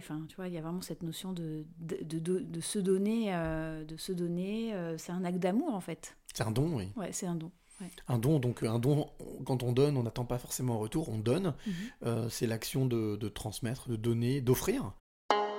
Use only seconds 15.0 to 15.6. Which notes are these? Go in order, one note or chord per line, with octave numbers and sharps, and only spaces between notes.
G#3